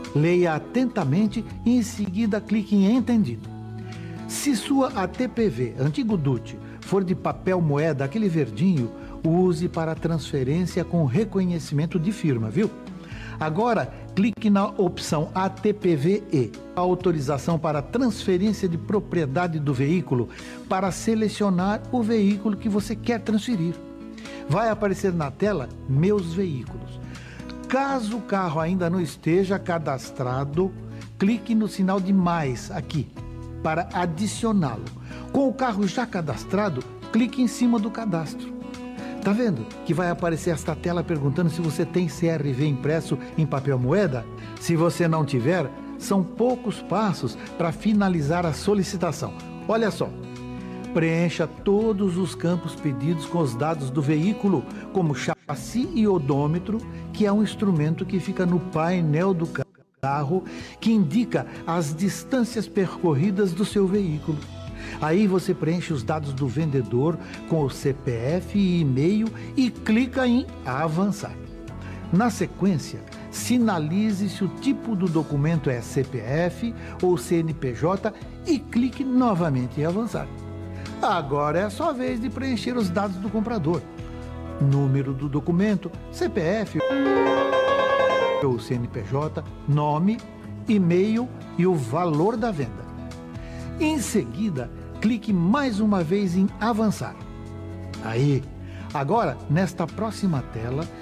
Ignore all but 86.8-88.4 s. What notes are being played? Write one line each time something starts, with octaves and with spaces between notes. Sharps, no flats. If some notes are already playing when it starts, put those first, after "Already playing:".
Already playing: C5
C#4
G4
A#4
C5
C#5
C5
C#5
C5
C#5
C5
C5
A#4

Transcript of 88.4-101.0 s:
ou CNPJ, nome, e-mail e o valor da venda. Em seguida, clique mais uma vez em avançar. Aí, agora, nesta próxima tela,